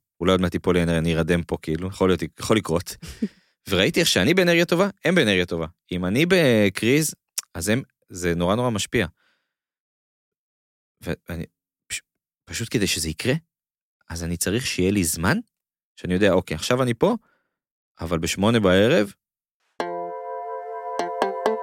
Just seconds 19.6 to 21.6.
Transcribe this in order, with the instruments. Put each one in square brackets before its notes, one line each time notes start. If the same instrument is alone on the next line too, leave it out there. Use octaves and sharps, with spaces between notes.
[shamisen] F3 [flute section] A4 C5 F5 B5
[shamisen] F3
G3
A3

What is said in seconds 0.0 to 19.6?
אולי עוד מעט תיפול לי, אני ארדם פה כאילו, יכול להיות, יכול לקרות. וראיתי איך שאני באנרגיה טובה, הם באנרגיה טובה. אם אני בקריז, אז הם, זה נורא נורא משפיע. ואני, פש, פשוט כדי שזה יקרה, אז אני צריך שיהיה לי זמן, שאני יודע, אוקיי, עכשיו אני פה, אבל בשמונה בערב,